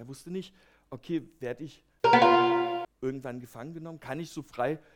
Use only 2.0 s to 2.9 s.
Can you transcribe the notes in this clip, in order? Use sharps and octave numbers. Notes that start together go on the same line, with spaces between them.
A#4
B3
F4